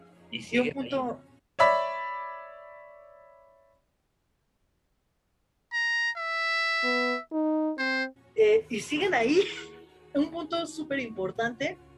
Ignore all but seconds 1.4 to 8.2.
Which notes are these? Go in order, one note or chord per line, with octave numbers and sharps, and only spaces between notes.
C#5 D5 E5 B5
A#5
E5
B3
D#4
C4 C5